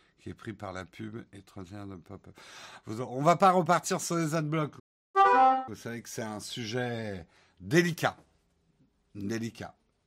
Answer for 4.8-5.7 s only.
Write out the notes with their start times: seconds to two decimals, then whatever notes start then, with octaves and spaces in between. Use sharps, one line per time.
5.16 G4
5.25 B4
5.33 C4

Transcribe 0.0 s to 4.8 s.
qui est pris par la pub et trois tiers de pop-up. On va pas repartir sur les AdBlock.